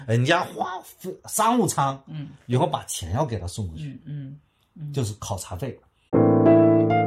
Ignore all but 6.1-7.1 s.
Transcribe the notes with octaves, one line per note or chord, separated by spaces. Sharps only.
A2 E3 A#3 C4 D4 C5
E4 E5
F5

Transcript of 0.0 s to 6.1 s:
人家花商务舱，嗯。以后把钱要给他送过去，嗯嗯就是考察费，